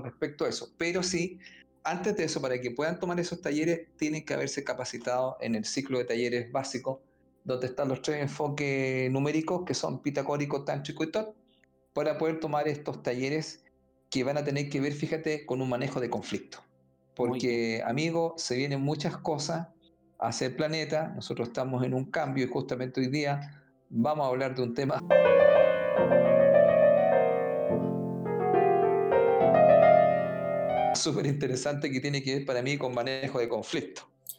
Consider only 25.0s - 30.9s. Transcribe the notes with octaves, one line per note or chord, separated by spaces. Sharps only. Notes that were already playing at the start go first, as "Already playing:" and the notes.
Already playing: D3 F3 G#3
C5 D5
B4 C#5
D5
D#5
C5 D5
C3 F3 A#3 A#4 C5
C5 D5
C#5 D#5
C#5 D#5
D5 E5
C#5 D#5
D5 E5
E5 F#5
A#4 C5
C3 F3 A3
G#4 A#4
F#4 G#4
F4 G4
G4 A4
A#4 C5
G5
C3 F3 G#3 C4 E5 F#5
D#5 F5
D5 E5
D#5 F5
F#5
G5